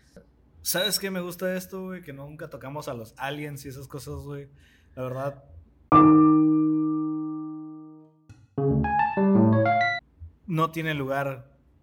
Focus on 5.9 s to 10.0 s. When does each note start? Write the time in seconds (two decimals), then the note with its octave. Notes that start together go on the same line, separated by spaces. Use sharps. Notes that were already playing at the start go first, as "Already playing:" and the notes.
5.92 D#3 D6
8.58 C#3
8.70 D2
8.84 G#5
8.99 A5
9.17 G3
9.35 A2
9.53 C#5
9.66 F5
9.81 B6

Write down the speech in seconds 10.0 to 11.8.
no tiene lugar.